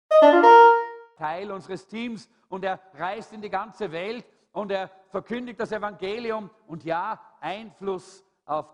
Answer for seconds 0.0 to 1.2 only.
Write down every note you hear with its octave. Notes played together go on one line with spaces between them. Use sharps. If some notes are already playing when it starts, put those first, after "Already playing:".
D#5
D4
F4
A#4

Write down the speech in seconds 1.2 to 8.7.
Teil unseres Teams und er reist in die ganze Welt und er verkündigt das Evangelium und ja, Einfluss auf